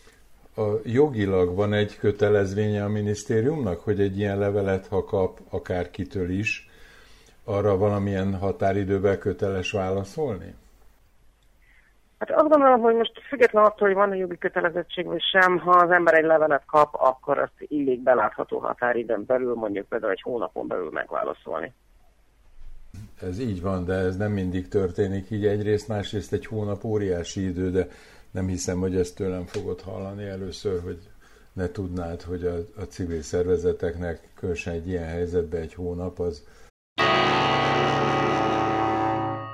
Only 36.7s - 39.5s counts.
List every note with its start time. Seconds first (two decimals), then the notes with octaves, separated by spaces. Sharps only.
36.99 D2 A2 C#3 E4 C#6 D#6 A#6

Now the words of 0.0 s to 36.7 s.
A jogilag van egy kötelezvénye a minisztériumnak, hogy egy ilyen levelet, ha kap akárkitől is, arra valamilyen határidőben köteles válaszolni? Hát azt gondolom, hogy most független attól, hogy van-e jogi kötelezettség vagy sem, ha az ember egy levelet kap, akkor azt illik belátható határidőn belül, mondjuk például egy hónapon belül megválaszolni. Ez így van, de ez nem mindig történik így egyrészt, másrészt egy hónap óriási idő, de nem hiszem, hogy ezt tőlem fogod hallani először, hogy ne tudnád, hogy a, a civil szervezeteknek különösen egy ilyen helyzetben egy hónap az,